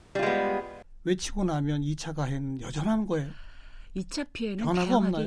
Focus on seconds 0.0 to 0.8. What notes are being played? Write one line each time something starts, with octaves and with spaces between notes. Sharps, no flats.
G3 G#3 B3 F4